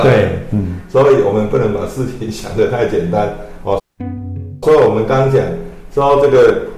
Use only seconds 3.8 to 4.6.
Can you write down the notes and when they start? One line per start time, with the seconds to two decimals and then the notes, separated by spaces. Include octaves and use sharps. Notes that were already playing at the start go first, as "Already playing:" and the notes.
4.00 F#2 B3
4.17 F#2
4.36 C#3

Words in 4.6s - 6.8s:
所以我们刚讲说，这个